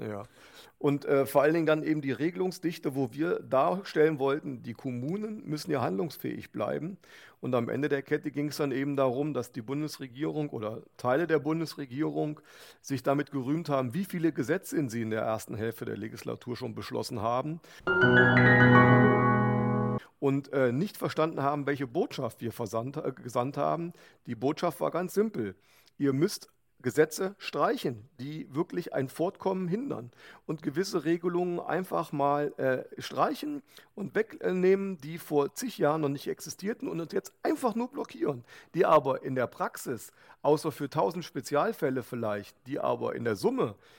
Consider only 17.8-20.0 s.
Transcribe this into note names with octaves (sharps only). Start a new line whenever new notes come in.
F#3 F6
B2 F#6
F#3 G#6
B2
B6
G#3 A#6
B2 F#6
G#3 C#6
B2
G#3